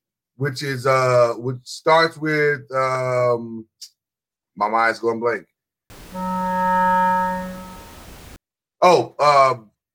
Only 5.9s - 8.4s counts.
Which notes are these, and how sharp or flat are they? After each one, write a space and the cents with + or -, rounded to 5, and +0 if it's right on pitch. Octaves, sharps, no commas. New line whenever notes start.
F#3 -10